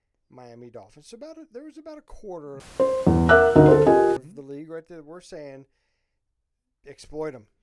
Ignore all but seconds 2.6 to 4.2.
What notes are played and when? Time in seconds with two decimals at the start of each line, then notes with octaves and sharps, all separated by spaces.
2.80 C5
3.07 E2
3.29 A#4 E5 F#5 D6 E6 F#6
3.56 D2 D#4 A#4 D#5 F#5
3.68 A4 C5
3.86 F4 G4 A#4 D#5 G#5